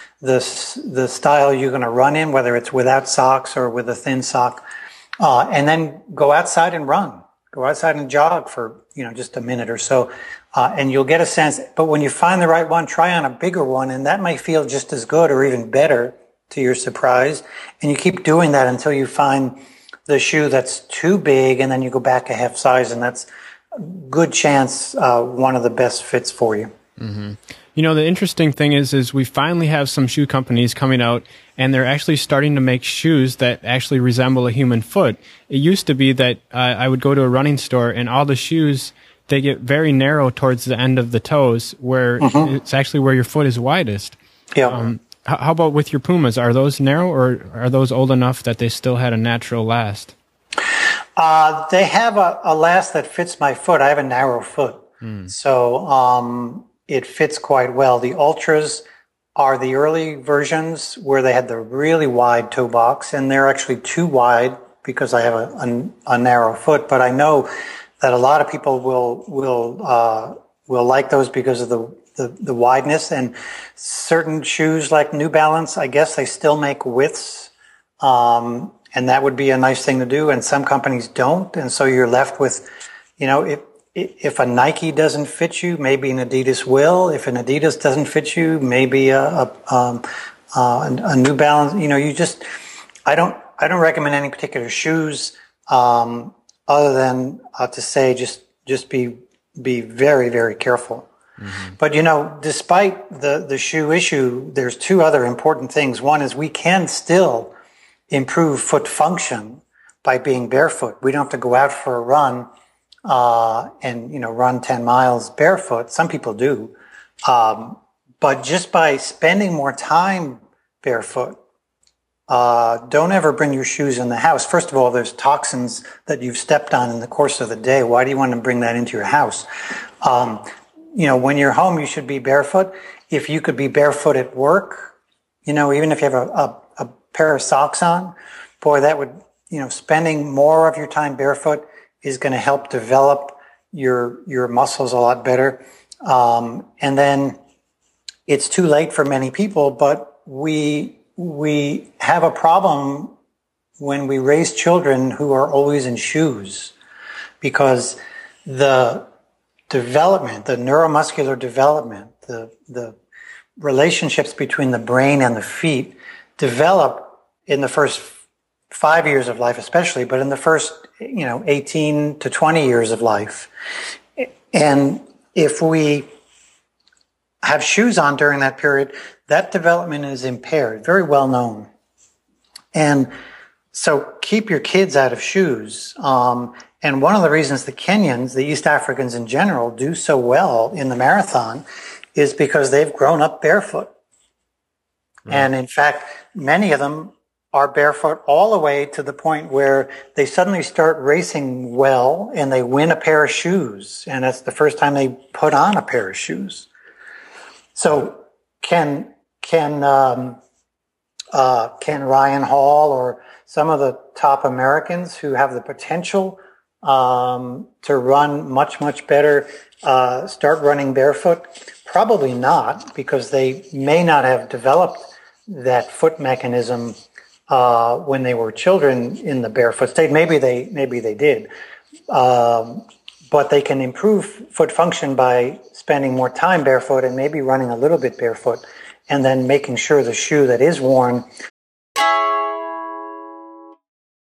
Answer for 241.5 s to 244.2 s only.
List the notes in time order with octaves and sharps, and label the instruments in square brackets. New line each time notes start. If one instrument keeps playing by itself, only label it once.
[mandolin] E4 G#4 C#5